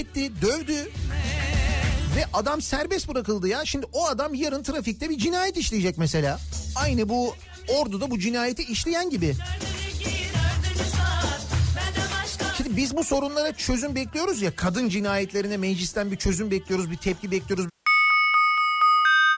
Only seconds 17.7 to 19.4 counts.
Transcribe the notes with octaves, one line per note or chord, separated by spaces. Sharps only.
D#6 C#7
D#6
D#6
D#6
D#6
G6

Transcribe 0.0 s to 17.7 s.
etti, dövdü. Ve adam serbest bırakıldı ya. Şimdi o adam yarın trafikte bir cinayet işleyecek mesela. Aynı bu Ordu'da bu cinayeti işleyen gibi. Şimdi biz bu sorunlara çözüm bekliyoruz ya kadın cinayetlerine meclisten bir çözüm bekliyoruz bir tepki bekliyoruz